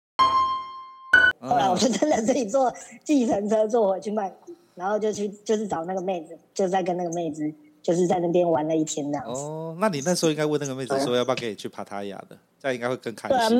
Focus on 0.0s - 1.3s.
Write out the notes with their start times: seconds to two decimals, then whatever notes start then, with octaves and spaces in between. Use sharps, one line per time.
0.19 C6
1.13 F#6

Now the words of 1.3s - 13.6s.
后来我就真的自己坐计程车坐回去曼谷，然后就去就是找那个妹子，就在跟那个妹子就是在那边玩了一天那样子。哦，那你那时候应该问那个妹子说要不要跟你去帕塔亚的，这样应该会更开心。